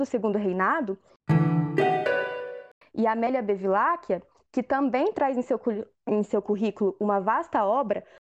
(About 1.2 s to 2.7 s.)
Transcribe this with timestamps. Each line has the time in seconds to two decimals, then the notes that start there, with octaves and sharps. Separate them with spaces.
1.29 D3 E3
1.78 G4 D#5 F#5
2.06 B4 C#5 D5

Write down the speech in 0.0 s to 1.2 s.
do Segundo Reinado,